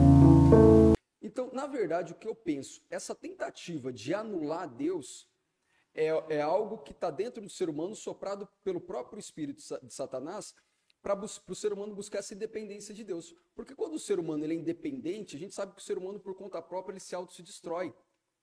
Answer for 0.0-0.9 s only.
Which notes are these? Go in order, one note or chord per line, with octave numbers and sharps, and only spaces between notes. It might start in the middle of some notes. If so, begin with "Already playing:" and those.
Already playing: E2 C#3
E3
A3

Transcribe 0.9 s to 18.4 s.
Então, na verdade, o que eu penso, essa tentativa de anular Deus é, é algo que está dentro do ser humano, soprado pelo próprio espírito de Satanás, para o ser humano buscar essa independência de Deus. Porque quando o ser humano ele é independente, a gente sabe que o ser humano, por conta própria, ele se auto se destrói.